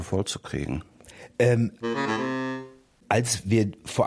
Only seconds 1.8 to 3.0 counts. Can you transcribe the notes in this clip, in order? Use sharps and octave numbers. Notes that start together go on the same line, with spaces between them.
A#2
C#3
A2
C3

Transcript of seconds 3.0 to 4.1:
als wir vor